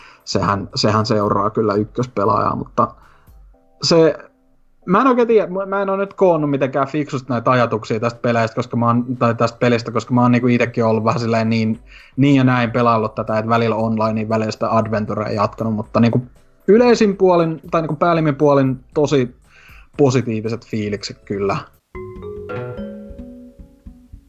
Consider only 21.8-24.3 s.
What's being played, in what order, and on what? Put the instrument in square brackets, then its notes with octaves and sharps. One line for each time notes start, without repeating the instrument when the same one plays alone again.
[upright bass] G#2 [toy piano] F#4
[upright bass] F#2
[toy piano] G#4
[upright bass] F#2
[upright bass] G#2 [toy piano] B4
[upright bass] B2
[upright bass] G#3 [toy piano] C#5
[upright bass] C#4
B3
C#4
B3
C#4